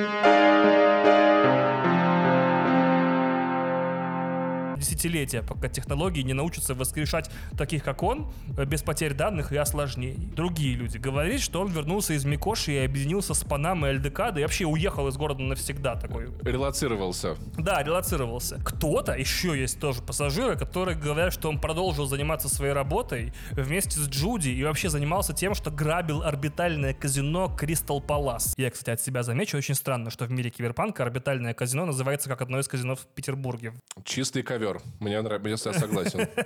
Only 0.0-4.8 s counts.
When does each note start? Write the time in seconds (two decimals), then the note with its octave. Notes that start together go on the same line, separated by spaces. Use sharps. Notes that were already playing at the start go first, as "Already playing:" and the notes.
Already playing: G#3
0.23 D#4 G#4 D5 F5
0.64 G#3
1.04 D#4 G#4 D5 F5
1.44 C3
1.84 F3 C4
2.25 C3
2.65 F3 C4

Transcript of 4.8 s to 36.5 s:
десятилетия, пока технологии не научатся воскрешать таких, как он, без потерь данных и осложнений. Другие люди говорят, что он вернулся из Микоши и объединился с Панамой и ЛДК, да и вообще уехал из города навсегда такой. Релацировался. Да, релацировался. Кто-то, еще есть тоже пассажиры, которые говорят, что он продолжил заниматься своей работой вместе с Джуди и вообще занимался тем, что грабил орбитальное казино Кристал Палас. Я, кстати, от себя замечу, очень странно, что в мире киберпанка орбитальное казино называется как одно из казино в Петербурге. Чистый ковер. Мне нравится, я согласен.